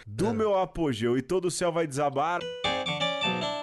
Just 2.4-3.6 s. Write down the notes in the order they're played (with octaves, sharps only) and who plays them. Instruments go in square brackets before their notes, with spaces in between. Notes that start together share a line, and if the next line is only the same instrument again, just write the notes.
[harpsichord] B4
G#2 C4 G#4 D5 C#6 D6
D3 C#6 D6
C#4 D5 D6
B1 G#2 A5 D6
D4 E4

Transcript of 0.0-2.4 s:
Do meu apogeu e todo o céu vai desabar.